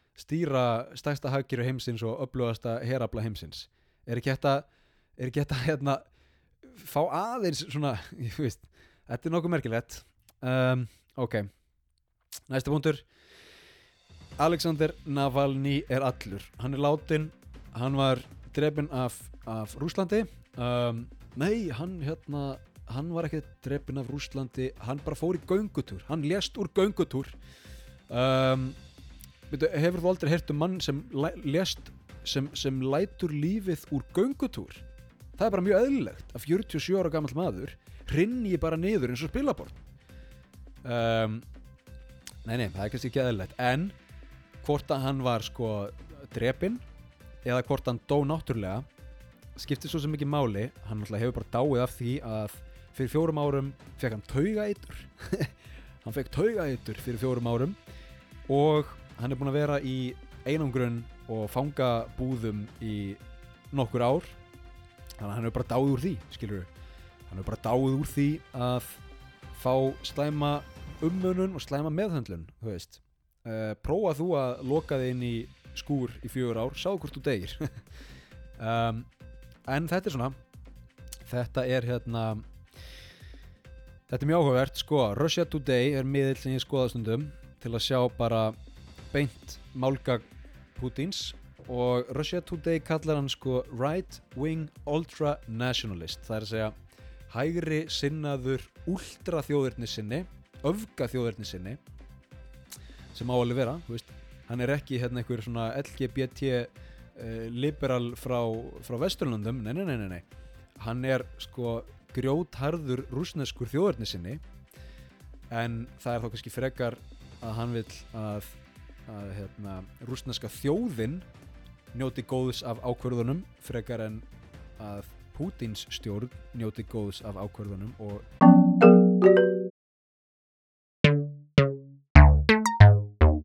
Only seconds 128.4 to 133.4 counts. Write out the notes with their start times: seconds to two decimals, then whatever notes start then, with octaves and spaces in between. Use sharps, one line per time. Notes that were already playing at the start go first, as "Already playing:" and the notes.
128.41 F3 F#3 B3 C#4
128.81 F#3 B3 G#4 A#4 F5
129.22 F#4 G4 D5
129.37 B4
131.04 D3
131.58 C#3
132.15 D2
132.49 A3
132.66 A#5
132.80 G#2
133.21 D#2